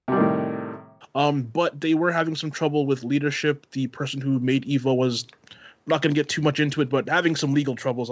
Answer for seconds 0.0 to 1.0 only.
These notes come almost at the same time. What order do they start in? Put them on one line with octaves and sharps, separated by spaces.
C3 G3 D#3 A2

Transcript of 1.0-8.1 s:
um, but they were having some trouble with leadership. The person who made Evo was I'm not going to get too much into it, but having some legal troubles.